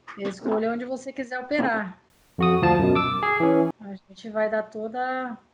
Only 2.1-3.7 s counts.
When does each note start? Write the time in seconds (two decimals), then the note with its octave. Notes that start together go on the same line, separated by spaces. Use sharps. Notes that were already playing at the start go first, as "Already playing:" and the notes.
2.38 F2 F#4 D#6
2.62 D2 F3 A5
2.79 F#2 B2
2.95 D6 E6
3.23 G#4
3.40 E3 C#4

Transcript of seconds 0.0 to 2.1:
escolha onde você quiser operar.